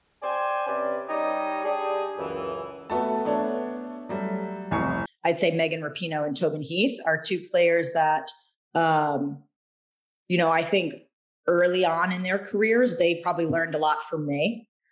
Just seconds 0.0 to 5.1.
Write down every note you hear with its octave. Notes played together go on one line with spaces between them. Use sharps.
C5 D5 G5 G#5
C3 C#4 B4 D5
G3 D#4 G4 C#5 D#5
G3 D4 G4 G#4
C#2 F#2 E3
A3 B3 F#4 A4 B4 A5
A3 B3 D4 C#5
F#3 G3 A3
F1 C2 E4 G#5 C#6 C#7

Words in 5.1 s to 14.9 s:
I'd say Megan Rapinoe and Tobin Heath are two players that, um, you know, I think early on in their careers, they probably learned a lot from me.